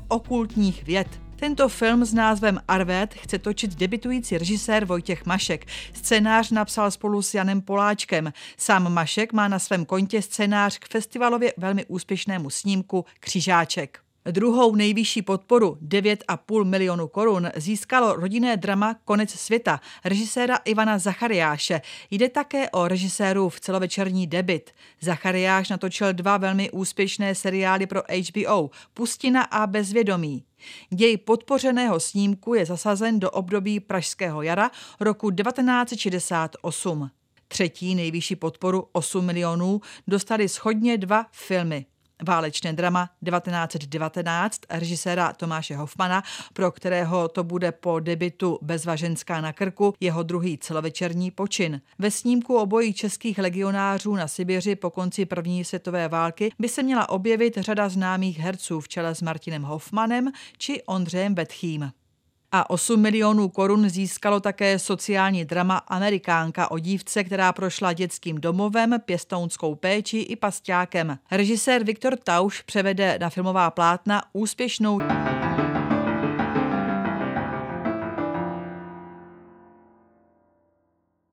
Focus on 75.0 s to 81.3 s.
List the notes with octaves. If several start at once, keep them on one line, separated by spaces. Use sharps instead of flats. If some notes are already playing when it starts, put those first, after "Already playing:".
Already playing: D3 E4
D2
C3
E2
D3 E4
D2
A2 D4
A1
D3
D2
D3 C4
G2
G2
A1
C3 D4
D2
C3
F2
A2 E4
A#1
E3 D4
F2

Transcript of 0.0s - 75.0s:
okultních věd. Tento film s názvem Arvet chce točit debitující režisér Vojtěch Mašek. Scénář napsal spolu s Janem Poláčkem. Sám Mašek má na svém kontě scénář k festivalově velmi úspěšnému snímku Křižáček. Druhou nejvyšší podporu 9,5 milionu korun získalo rodinné drama Konec světa režiséra Ivana Zachariáše. Jde také o režiséru v celovečerní debit. Zachariáš natočil dva velmi úspěšné seriály pro HBO Pustina a Bezvědomí. Děj podpořeného snímku je zasazen do období Pražského jara roku 1968. Třetí nejvyšší podporu 8 milionů dostali schodně dva filmy. Válečné drama 1919 režiséra Tomáše Hofmana, pro kterého to bude po debitu Bezvaženská na krku jeho druhý celovečerní počin. Ve snímku obojí českých legionářů na Sibiři po konci první světové války by se měla objevit řada známých herců v čele s Martinem Hofmanem či Ondřejem Betchým. A 8 milionů korun získalo také sociální drama Amerikánka o dívce, která prošla dětským domovem, pěstounskou péči i pasťákem. Režisér Viktor Tauš převede na filmová plátna úspěšnou